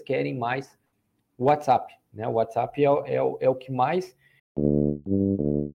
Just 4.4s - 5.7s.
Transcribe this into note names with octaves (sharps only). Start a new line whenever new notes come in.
D2
G2
D2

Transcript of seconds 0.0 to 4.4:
querem mais o WhatsApp. Né? O WhatsApp é, é, é o que mais